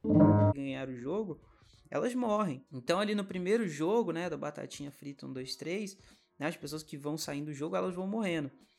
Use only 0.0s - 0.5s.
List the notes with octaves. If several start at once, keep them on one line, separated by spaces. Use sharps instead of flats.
A3
G#2
D#3
G#2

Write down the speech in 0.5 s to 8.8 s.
ganhar o jogo, elas morrem. Então ali no primeiro jogo, né, da batatinha frita 1, 2, 3, né, as pessoas que vão saindo do jogo, elas vão morrendo.